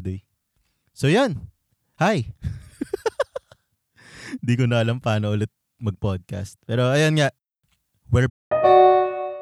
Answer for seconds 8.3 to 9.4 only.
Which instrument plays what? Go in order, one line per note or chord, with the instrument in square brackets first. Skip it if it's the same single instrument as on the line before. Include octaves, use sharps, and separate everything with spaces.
[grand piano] D#5
[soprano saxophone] F#4 [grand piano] D5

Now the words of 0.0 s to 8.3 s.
Doy? So yan. Hi. Di ko na alam paano ulit mag-podcast. Pero ayan nga, we're